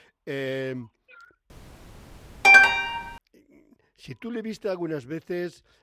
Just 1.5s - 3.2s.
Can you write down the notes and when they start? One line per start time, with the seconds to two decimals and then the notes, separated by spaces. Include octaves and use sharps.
2.45 G5
2.54 G6
2.63 A#5